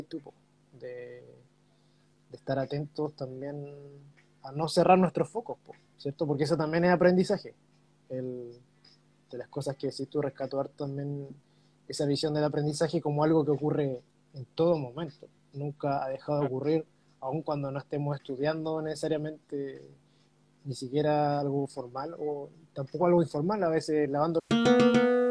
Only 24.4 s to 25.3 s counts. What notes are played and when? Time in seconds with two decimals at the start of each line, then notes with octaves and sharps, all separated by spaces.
24.51 A#3
24.65 B3
24.80 A#3
24.94 B3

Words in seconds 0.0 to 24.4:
tú, de, de estar atentos también a no cerrar nuestros focos, ¿cierto? Porque eso también es aprendizaje. El, de las cosas que decís tú, rescato harto también esa visión del aprendizaje como algo que ocurre en todo momento. Nunca ha dejado de ocurrir, aun cuando no estemos estudiando necesariamente ni siquiera algo formal o tampoco algo informal, a veces lavando